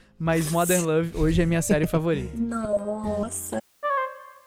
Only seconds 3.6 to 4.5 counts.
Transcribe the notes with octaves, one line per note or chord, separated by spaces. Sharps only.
D5
C#5
C5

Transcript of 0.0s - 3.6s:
mas Modern Love hoje é minha série favorita. Nossa.